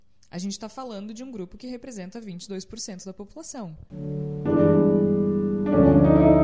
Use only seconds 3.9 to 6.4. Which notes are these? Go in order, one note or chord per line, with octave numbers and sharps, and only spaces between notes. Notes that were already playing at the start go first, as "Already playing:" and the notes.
Already playing: D3 F#3 A3
G2 E3 G#3 B3 D4
D4
D2 D3 F3 C#4
D4
D#4
E4
D#4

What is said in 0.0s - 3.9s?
a gente está falando de um grupo que representa 22% da população.